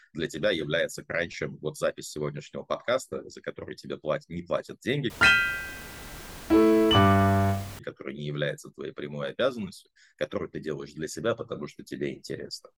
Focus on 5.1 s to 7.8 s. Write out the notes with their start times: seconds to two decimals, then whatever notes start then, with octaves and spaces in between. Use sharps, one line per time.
5.21 F6 G6 B6 D#7 E7 G7
6.50 A3 E4
6.91 G2 D6 F#7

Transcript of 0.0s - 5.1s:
для тебя является кранчем вот запись сегодняшнего подкаста, за который тебе платят, не платят деньги,